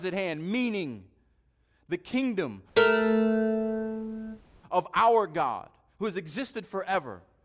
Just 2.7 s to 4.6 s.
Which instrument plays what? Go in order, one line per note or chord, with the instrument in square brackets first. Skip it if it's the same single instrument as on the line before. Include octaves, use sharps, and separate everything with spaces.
[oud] A3 A#4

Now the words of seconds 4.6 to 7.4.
of our God, who has existed forever,